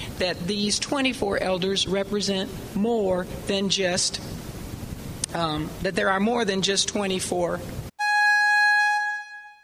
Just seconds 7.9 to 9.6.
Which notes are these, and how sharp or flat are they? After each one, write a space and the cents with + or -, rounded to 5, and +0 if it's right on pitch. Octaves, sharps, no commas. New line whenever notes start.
G#5 +5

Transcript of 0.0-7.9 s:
that these 24 elders represent more than just, um, that there are more than just 24